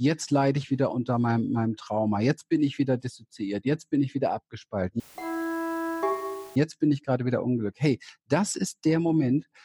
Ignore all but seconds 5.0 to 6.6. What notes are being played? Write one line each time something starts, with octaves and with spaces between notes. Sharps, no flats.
E4 F#5
G4 E5 G#5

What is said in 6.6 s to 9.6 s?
Jetzt bin ich gerade wieder unglücklich. Hey, das ist der Moment,